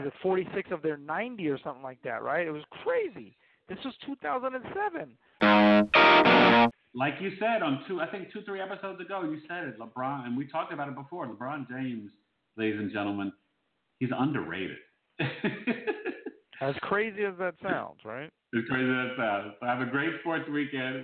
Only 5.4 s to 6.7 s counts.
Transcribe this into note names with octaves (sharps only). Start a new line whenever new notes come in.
G#2
D#4 F4 G4 A#4 C#5 D#5
B2 F#3 A#3 D4
A#2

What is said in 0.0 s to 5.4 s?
it 46 of their 90 or something like that, right? It was crazy. This was 2007.